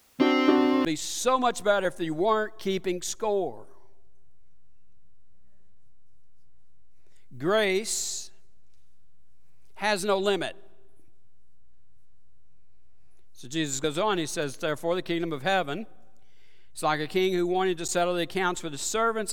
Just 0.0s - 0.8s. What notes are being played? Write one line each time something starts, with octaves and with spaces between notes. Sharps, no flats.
C4 D4 F#4
D4 F#4